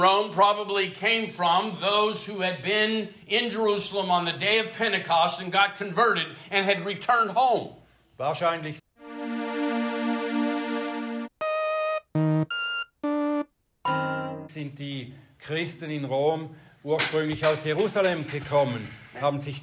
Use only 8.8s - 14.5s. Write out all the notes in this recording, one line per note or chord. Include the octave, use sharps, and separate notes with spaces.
A#3 D4
D#5
D#3
F6
D4
F#2 D#3 C4 B5 F6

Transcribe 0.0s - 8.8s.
Rome probably came from those who had been in Jerusalem on the day of Pentecost and got converted and had returned home. Wahrscheinlich